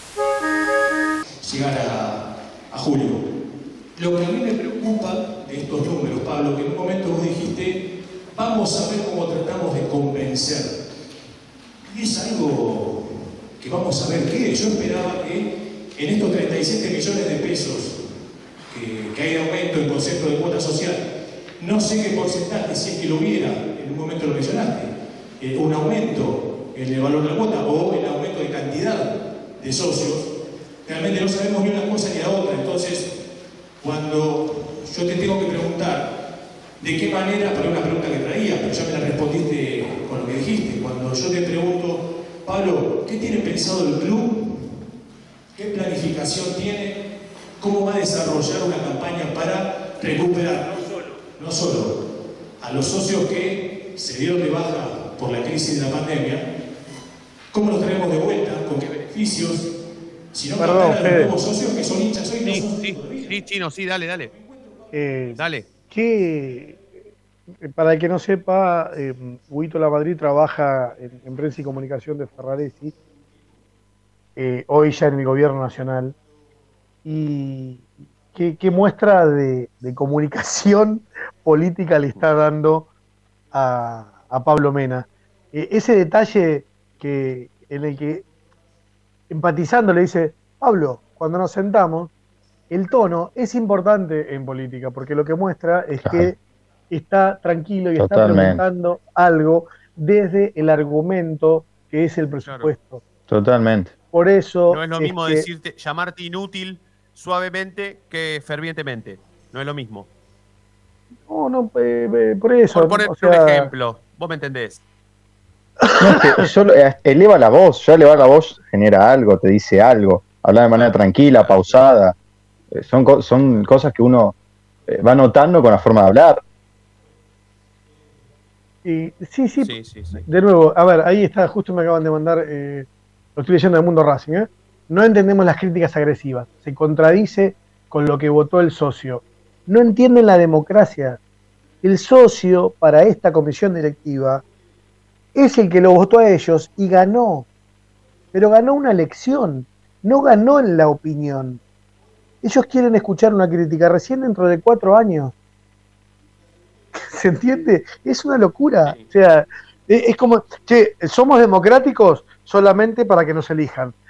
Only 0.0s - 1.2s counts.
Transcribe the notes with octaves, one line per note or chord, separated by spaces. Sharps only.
G#4 C#5
D#4 G#6
G#4 C#5
D#4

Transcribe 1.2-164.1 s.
llegar a, a julio. Lo que a mí me preocupa de estos números, Pablo, que en un momento vos dijiste, vamos a ver cómo tratamos de convencer. Y es algo que vamos a ver qué. Yo esperaba que en estos 37 millones de pesos que, hay aumento en concepto de cuota social, no sé qué porcentaje, si es que lo hubiera, en un momento lo mencionaste, eh, un aumento en el valor de la cuota o el aumento de cantidad de socios, realmente no sabemos ni una cosa ni la otra. Entonces, cuando yo te tengo que preguntar de qué manera, pero una pregunta que traía, pero ya me la respondiste con lo que dijiste, cuando yo te pregunto, Pablo, ¿qué tiene pensado el club planificación tiene? ¿Cómo va a desarrollar una campaña para recuperar no solo, a los socios que se dieron de baja por la crisis de la pandemia, cómo los traemos de vuelta, con qué beneficios, sino Perdón, a los nuevos socios que son hinchas hoy y no Sí, son sí, sí, Chino, sí, dale, dale. Eh, Dale. que, eh, para el que no sepa, eh, Huito La Madrid trabaja en, en prensa y comunicación de Ferraresi, eh, hoy ya en el gobierno nacional, y qué, qué muestra de, de comunicación política le está dando a, a Pablo Mena. Eh, ese detalle que, en el que, empatizando, le dice, Pablo, cuando nos sentamos, el tono es importante en política, porque lo que muestra es que está tranquilo y está preguntando algo desde el argumento que es el presupuesto. Totalmente. Por eso No es lo es mismo que- decirte, llamarte inútil suavemente que fervientemente. No es lo mismo. No, no, eh, eh, por eso. Por poner o un ejemplo, vos me entendés. No, es que solo eh, eleva la voz, ya elevar la voz genera algo, te dice algo, habla de manera tranquila, pausada. Eh, Son, co- son cosas que uno eh, va notando con la forma de hablar. y- sí, sí, Sí, sí, sí. De nuevo, a ver, ahí está, justo me acaban de mandar, eh, lo estoy leyendo del Mundo Racing, ¿eh? No entendemos las críticas agresivas, se contradice con lo que votó el socio. No entienden la democracia. El socio para esta comisión directiva es el que lo votó a ellos y ganó. Pero ganó una elección, no ganó en la opinión. Ellos quieren escuchar una crítica recién dentro de cuatro años. ¿Se entiende? Es una locura. O sea, e- es como, che, somos democráticos solamente para que nos elijan.